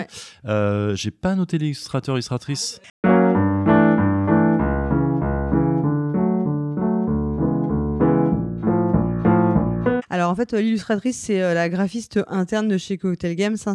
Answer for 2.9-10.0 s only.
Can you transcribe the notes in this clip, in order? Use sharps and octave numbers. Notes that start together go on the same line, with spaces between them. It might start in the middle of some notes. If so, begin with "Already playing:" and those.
F#3 A#3 C#4
G2
E3 A3 D4
G2
E3 A3 D4
C#2
C#3 E3
C#2
C#3 E3
D3
F#3 A3
D3
F#3 A3
D2
C#3 E3 G#3 B3
D2
C#3 E3 G#3 B3
A#1
A2 F3
A#1
A2 F3
A#1
B3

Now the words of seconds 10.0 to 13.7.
Alors en fait, euh, l'illustratrice c'est euh, la graphiste interne de chez Cocktail Games, hein,